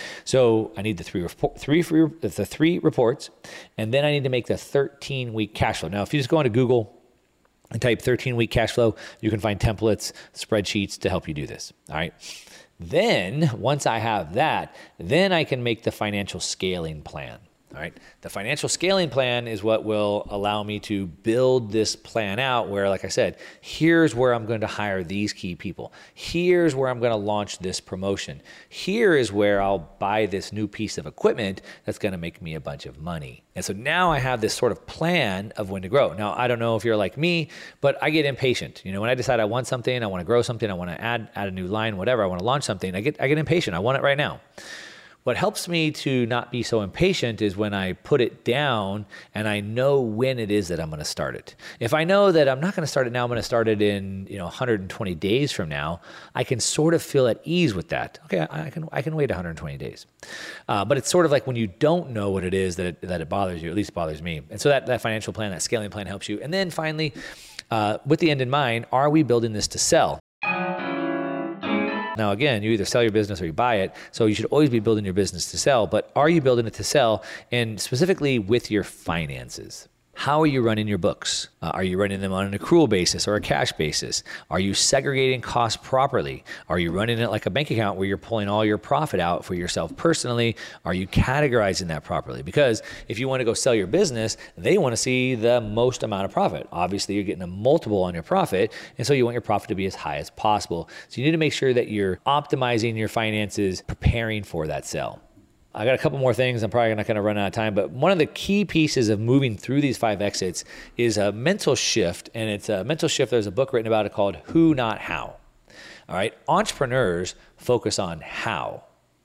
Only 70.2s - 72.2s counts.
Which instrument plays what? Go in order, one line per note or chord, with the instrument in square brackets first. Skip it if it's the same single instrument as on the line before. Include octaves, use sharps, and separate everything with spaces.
[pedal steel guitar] F3 F#3 D#5 G#5
E3 G3 C#4 E4 F4
G#3 A#3 C#4 D#4 E4
A4 E5 B5